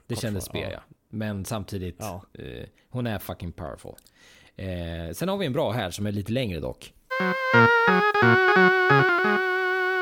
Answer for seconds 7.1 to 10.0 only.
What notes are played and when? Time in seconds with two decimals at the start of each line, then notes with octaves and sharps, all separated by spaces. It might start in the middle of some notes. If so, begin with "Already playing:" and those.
Already playing: C5
7.20 F#3
7.54 A#2 A#4
7.87 F#3 G#4
8.14 G#4
8.22 A#2 F#4
8.48 G#4
8.56 F#3 F#4
8.90 C#3 G#4
8.99 F#4
9.09 F4
9.18 F#4
9.24 G#3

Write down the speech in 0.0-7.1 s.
Det kort kändes svar, B ja. Men samtidigt, Ja. eh, hon är fucking powerful. Eh, sen har vi en bra här som är lite längre dock.